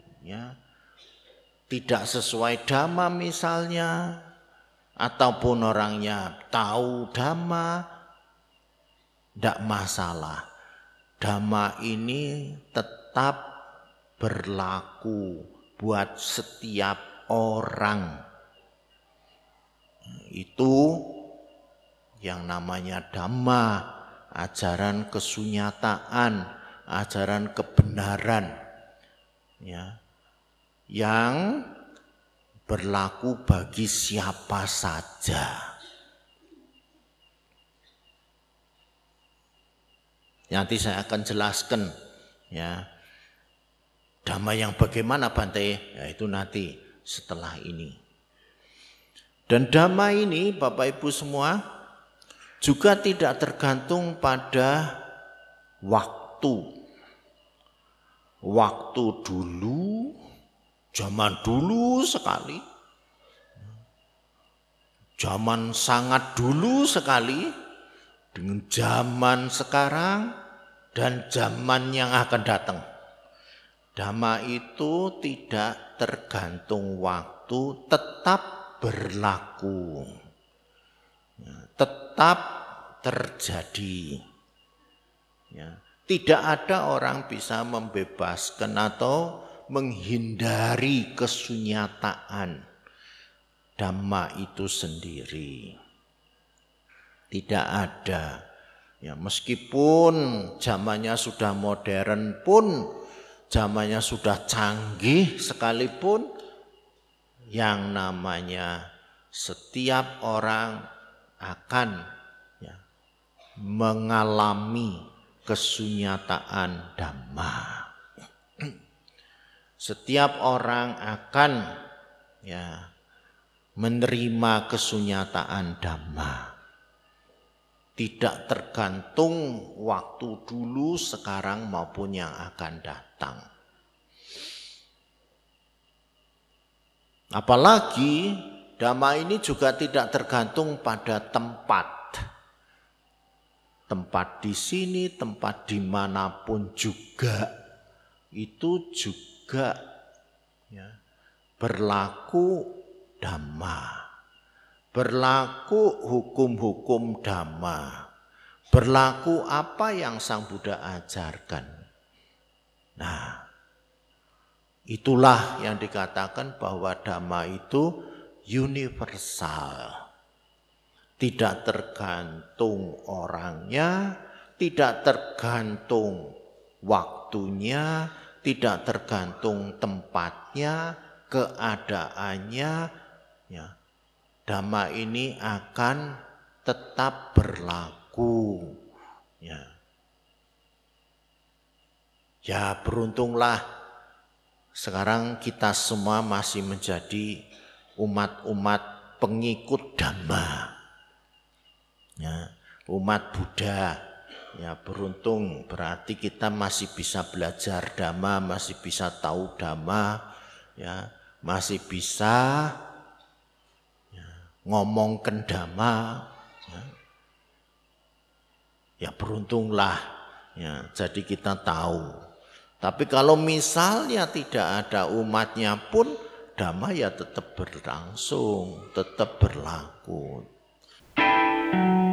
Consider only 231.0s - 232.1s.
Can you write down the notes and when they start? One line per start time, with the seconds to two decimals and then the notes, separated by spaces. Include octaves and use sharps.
231.18 D4 E4 A4 B4 G5
231.73 F#3